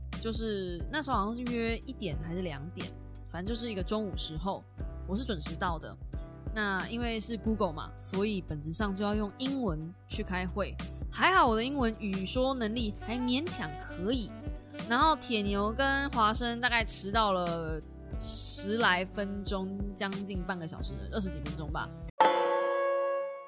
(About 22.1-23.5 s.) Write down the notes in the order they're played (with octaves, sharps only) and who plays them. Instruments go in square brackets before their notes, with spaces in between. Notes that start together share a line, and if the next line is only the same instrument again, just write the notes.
[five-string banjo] F3 B4 [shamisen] A4 [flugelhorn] C#5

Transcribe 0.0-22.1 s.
就是那时候好像是约一点还是两点，反正就是一个中午时候，我是准时到的。那因为是 Google 嘛，所以本质上就要用英文去开会。还好我的英文语说能力还勉强可以。然后铁牛跟华生大概迟到了十来分钟，将近半个小时，二十几分钟吧。